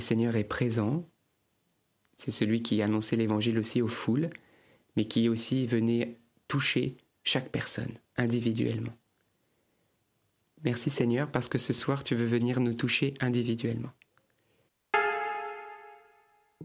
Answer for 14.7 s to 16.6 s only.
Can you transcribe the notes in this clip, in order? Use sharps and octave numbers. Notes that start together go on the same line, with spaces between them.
G#4 A4 F5